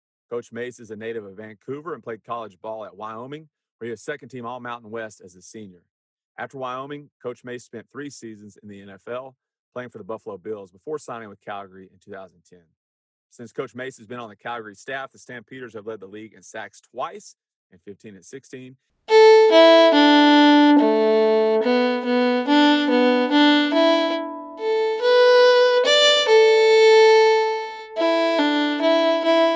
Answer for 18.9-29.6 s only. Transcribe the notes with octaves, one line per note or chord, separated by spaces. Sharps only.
A4
E4
D4
A3
B3
B3
D4
B3
D4
E4
A4
B4
D5
A4
E4
D4
E4
E4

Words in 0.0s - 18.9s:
Coach Mace is a native of Vancouver and played college ball at Wyoming, where he was second team All Mountain West as a senior. After Wyoming, Coach Mace spent three seasons in the NFL playing for the Buffalo Bills before signing with Calgary in 2010. Since Coach Mace has been on the Calgary staff, the Stampeders have led the league in sacks twice in 15 and 16.